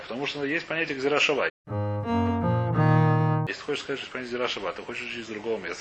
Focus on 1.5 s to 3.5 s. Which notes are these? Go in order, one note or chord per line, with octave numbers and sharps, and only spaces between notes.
G#2
F#2 A#3
A#2 F3
A#2 D#3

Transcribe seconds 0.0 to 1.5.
Потому что есть понятие Гзирашава.